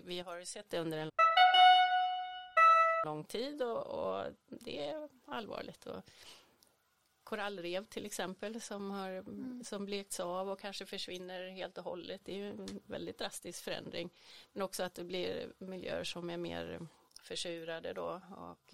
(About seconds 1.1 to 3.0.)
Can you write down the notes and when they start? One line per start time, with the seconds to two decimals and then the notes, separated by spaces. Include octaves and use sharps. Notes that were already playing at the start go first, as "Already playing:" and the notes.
1.19 E5
1.37 F#5
1.54 F#5
2.57 E5